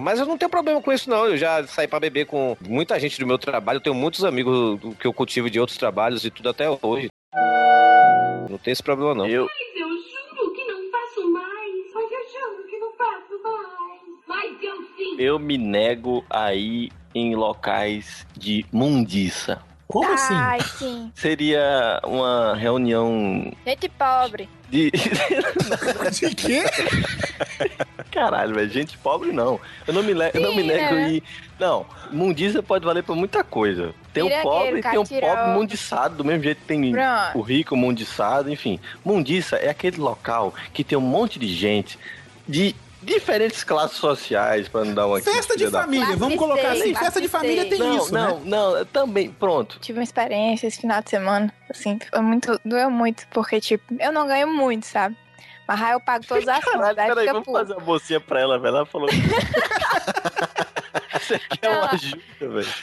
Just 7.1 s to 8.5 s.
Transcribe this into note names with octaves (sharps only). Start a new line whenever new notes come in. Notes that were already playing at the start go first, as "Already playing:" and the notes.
E3 A#3 E4 D5 F#5
B2 F#3 A#3 C#4 E4